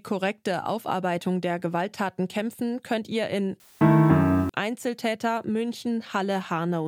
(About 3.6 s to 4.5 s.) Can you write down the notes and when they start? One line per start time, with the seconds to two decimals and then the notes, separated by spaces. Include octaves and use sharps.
3.81 D#3 A3 E4
4.10 F#2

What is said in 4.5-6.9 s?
Einzeltäter München, Halle, Hanau